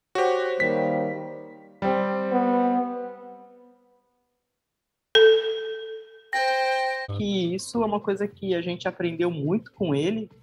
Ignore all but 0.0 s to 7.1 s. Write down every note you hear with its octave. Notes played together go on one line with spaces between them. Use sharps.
F#4 G4 C5 C#5
D#3 G3 A#3 B6
G3 C4
B3
A4
C5 G5 A#6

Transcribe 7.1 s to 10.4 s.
acho que isso é uma coisa que a gente aprendeu muito com ele.